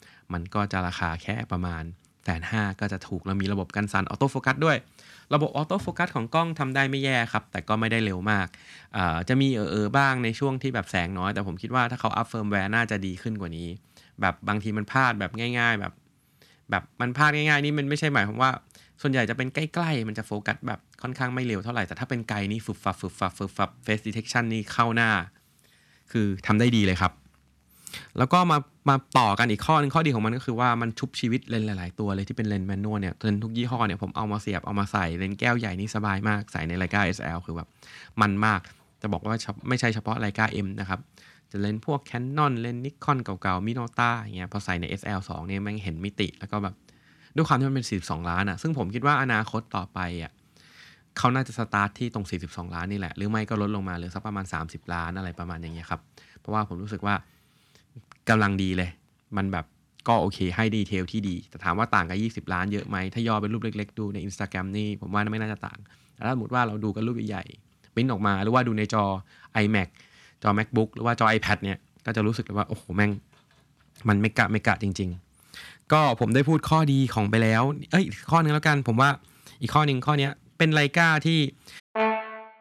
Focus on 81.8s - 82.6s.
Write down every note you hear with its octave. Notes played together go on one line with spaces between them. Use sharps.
A3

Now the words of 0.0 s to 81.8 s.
มันก็จะราคาแค่ประมาณ แสนห้าก็จะถูก แล้วมีระบบกันสั่น auto focus ด้วย ระบบ auto focus ของกล้องทำได้ไม่แย่ครับ แต่ก็ไม่ได้เร็วมาก จะมีเอ๋อเอ๋อบ้างในช่วงที่แบบแสงน้อย แต่ผมคิดว่าถ้าเขา up firmware น่าจะดีขึ้นกว่านี้ แบบบางทีมันพลาดแบบง่าย ๆ แบบแบบมันพลาดง่ายๆนี่มันไม่ใช่หมายความว่า ส่วนใหญ่จะเป็นใกล้ๆ มันจะโฟกัสแบบค่อนข้างไม่เร็วเท่าไหร่ แต่ถ้าเป็นไกลนี่ฟึบฟับฟึบฟับฟึบฟับ face detection นี่เข้าหน้า คือทำได้ดีเลยครับ แล้วก็มามาต่อกันอีกข้อนึงข้อดีของมันก็คือว่ามันชุบชีวิตเลนหลาย ๆ ตัวเลยที่เป็นเลนแมนนวลเนี่ยเลนทุกยี่ห้อเนี่ยผมเอามาเสียบเอามาใส่เลนแก้วใหญ่นี่สบายมากใส่ในไลกา SL คือแบบ มันมากจะบอกว่า ไม่ใช่เฉพาะไลกา M นะครับ จะเลนพวก Canon เลนนิคอนเก่าๆมิโนตาอย่างเงี้ยพอใส่ใน SL2 เนี่ยมันเห็นมิติ แล้วก็แบบ ด้วยความที่มันเป็น 42 ล้านอะซึ่งผมคิดว่าอนาคตต่อไปอะ เขาน่าจะสตาร์ทที่ตรง 42 ล้านนี่แหละ หรือไม่ก็ลดลงมาเหลือสักประมาณ 30 ล้านอะไรประมาณอย่างเงี้ยครับ เพราะว่าผมรู้สึกว่ากำลังดีเลยมันแบบ ก็โอเคให้ดีเทลที่ดี แต่ถามว่าต่างกับ 20 ล้านเยอะไหม ถ้าย่อเป็นรูปเล็ก ๆ ดูใน Instagram นี่ผมว่าไม่น่าจะต่าง แต่ถ้าสมมติว่าเราดูกันรูปใหญ่ๆปิ้นออกมา หรือว่าดูในจอ iMac จอ MacBook หรือว่าจอ iPad เนี่ย ก็จะรู้สึกเลยว่า โอ้โห แม่ง มันไม่กะไม่กะจริงๆ ก็ผมได้พูดข้อดีของไปแล้ว เอ้ย ข้อนึงแล้วกัน ผมว่าอีกข้อนึงข้อนี้ เป็นไลกาที่